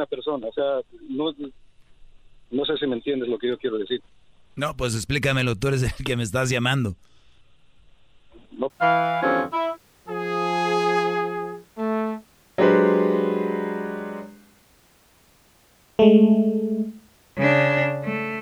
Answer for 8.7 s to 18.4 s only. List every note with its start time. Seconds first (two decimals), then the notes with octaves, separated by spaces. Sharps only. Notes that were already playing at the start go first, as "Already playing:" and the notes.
8.81 E3 F5
9.22 E2 G2 D3 F3 C4 C#4
9.53 E4
10.08 F3 G#4
11.78 A3
12.58 F#3 G#3 D4 G4 B4 C5
15.99 G#3 A3
17.38 C#3 D4
18.04 A3